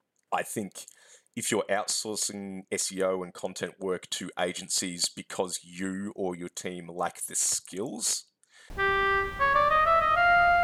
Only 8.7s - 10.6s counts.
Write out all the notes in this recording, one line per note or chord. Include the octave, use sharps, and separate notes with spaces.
G4
C#5
D5
D#5
E5
D#5
F5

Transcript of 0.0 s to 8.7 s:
I think if you're outsourcing SEO and content work to agencies because you or your team lack the skills,